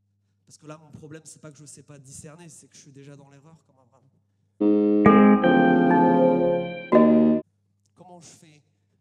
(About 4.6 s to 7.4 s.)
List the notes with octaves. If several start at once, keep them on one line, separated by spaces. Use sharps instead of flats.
G#2
G#3 C4 A4
D1 C#3 F3 G5
D#4
D#2 F#4 D#5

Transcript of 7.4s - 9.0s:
Comment je fais